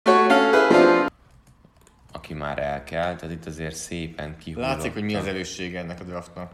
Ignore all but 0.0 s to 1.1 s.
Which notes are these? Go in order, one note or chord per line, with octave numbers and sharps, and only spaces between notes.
A3 F#4 C#5
C#4 A4 F5
E4 G#4 B4
F3 C4 D4 F4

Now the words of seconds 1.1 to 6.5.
aki már elkel, tehát itt azért szépen kihullott. Látszik, hogy mi az erőssége ennek a draftnak.